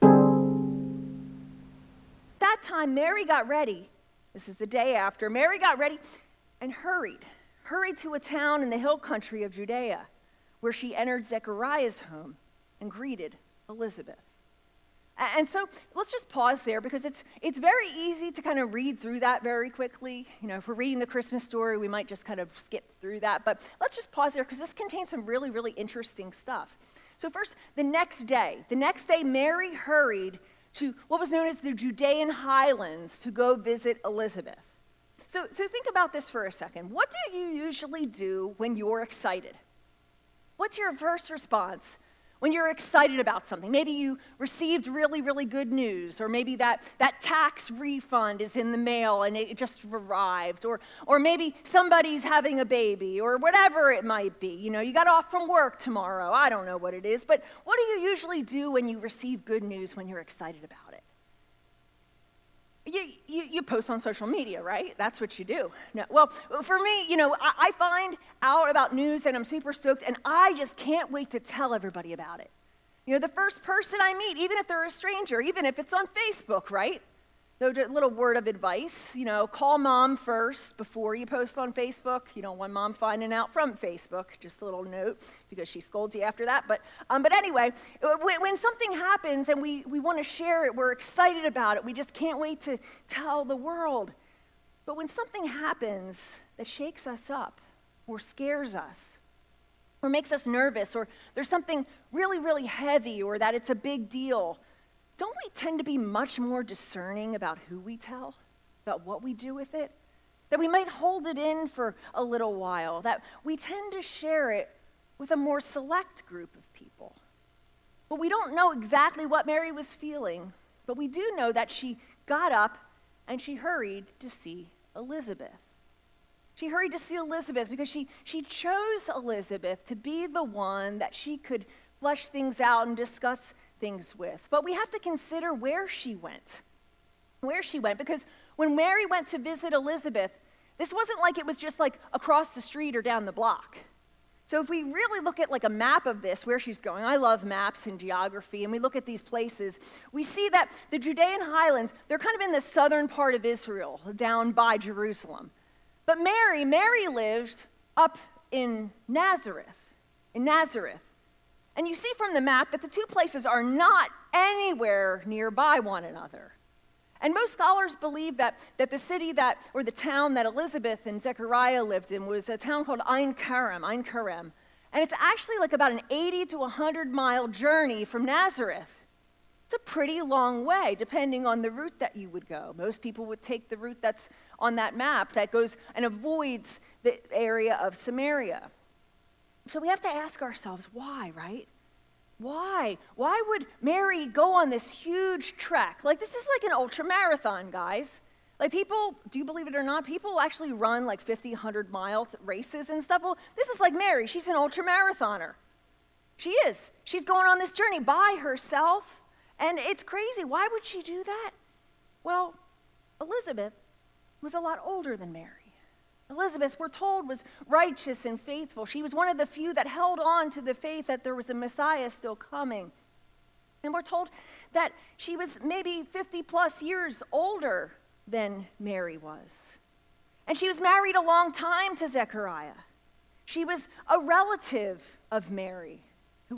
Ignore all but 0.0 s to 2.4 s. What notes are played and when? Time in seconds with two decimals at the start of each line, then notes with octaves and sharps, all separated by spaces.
0.02 D3 G3 C4 G#4 A4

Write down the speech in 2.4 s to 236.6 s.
that time, Mary got ready. This is the day after. Mary got ready and hurried, hurried to a town in the hill country of Judea, where she entered Zechariah's home and greeted Elizabeth. And so let's just pause there because it's, it's very easy to kind of read through that very quickly. You know, if we're reading the Christmas story, we might just kind of skip through that. But let's just pause there because this contains some really, really interesting stuff. So, first, the next day, the next day, Mary hurried to what was known as the Judean highlands to go visit Elizabeth. So, so think about this for a second. What do you usually do when you're excited? What's your first response when you're excited about something. Maybe you received really, really good news, or maybe that, that tax refund is in the mail and it just arrived, or, or maybe somebody's having a baby, or whatever it might be. You know, you got off from work tomorrow. I don't know what it is, but what do you usually do when you receive good news when you're excited about it? You, you, you, post on social media, right? That's what you do. No, well, for me, you know, I, I, find out about news and I'm super stoked, and I just can't wait to tell everybody about it. You know, the first person I meet, even if they're a stranger, even if it's on Facebook, right? Though, a little word of advice, you know, call mom first before you post on Facebook. You don't want mom finding out from Facebook. Just a little note because she scolds you after that. But, um, but anyway, when, when something happens and we, we want to share it, we're excited about it. We just can't wait to tell the world. But when something happens that shakes us up or scares us or makes us nervous or there's something really, really heavy or that it's a big deal, don't we tend to be much more discerning about who we tell, about what we do with it? That we might hold it in for a little while, that we tend to share it with a more select group of people. But we don't know exactly what Mary was feeling, but we do know that she got up and she hurried to see Elizabeth. She hurried to see Elizabeth because she, she chose Elizabeth to be the one that she could flesh things out and discuss things with. But we have to consider where she went. Where she went. Because when Mary went to visit Elizabeth, this wasn't like it was just like across the street or down the block. So if we really look at like a map of this, where she's going, I love maps and geography, and we look at these places, we see that the Judean highlands, they're kind of in the southern part of Israel, down by Jerusalem. But Mary, Mary lived up in Nazareth, in Nazareth. And you see from the map that the two places are not anywhere nearby one another. And most scholars believe that, that the city that, or the town that Elizabeth and Zechariah lived in was a town called Ein Kerem, Ein Kerem. And it's actually like about an 80 to 100 mile journey from Nazareth. It's a pretty long way, depending on the route that you would go. Most people would take the route that's on that map that goes and avoids the area of Samaria. So we have to ask ourselves why, right? Why? Why would Mary go on this huge trek? Like, this is like an ultra marathon, guys. Like, people, do you believe it or not? People actually run like 50, 100 mile races and stuff. Well, this is like Mary. She's an ultra marathoner. She is. She's going on this journey by herself. And it's crazy. Why would she do that? Well, Elizabeth was a lot older than Mary. Elizabeth, we're told, was righteous and faithful. She was one of the few that held on to the faith that there was a Messiah still coming. And we're told that she was maybe 50 plus years older than Mary was. And she was married a long time to Zechariah. She was a relative of Mary, who